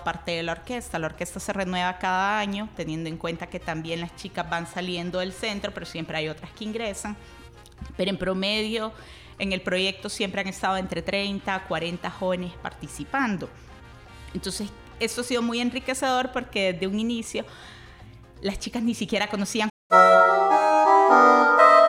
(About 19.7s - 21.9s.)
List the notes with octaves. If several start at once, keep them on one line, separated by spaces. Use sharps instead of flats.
F#3 A#4 E5 E6
G4
D#4 G#5
E4 G4
B3 D4 A#4
C5 D#5 E5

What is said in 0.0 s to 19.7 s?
parte de la orquesta. La orquesta se renueva cada año, teniendo en cuenta que también las chicas van saliendo del centro, pero siempre hay otras que ingresan. Pero en promedio, en el proyecto siempre han estado entre 30 40 jóvenes participando. Entonces, eso ha sido muy enriquecedor porque desde un inicio las chicas ni siquiera conocían